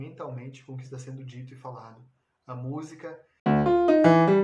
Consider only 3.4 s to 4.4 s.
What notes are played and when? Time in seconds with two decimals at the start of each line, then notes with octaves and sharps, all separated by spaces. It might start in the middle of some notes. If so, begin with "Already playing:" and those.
3.46 D2
3.66 F4
3.88 D#4
4.04 E3
4.28 G3